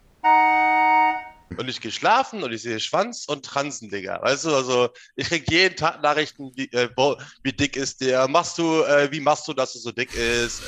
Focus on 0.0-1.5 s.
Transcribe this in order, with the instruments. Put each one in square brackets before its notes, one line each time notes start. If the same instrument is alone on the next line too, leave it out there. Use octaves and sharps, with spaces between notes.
[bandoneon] D#4 F#5 A#5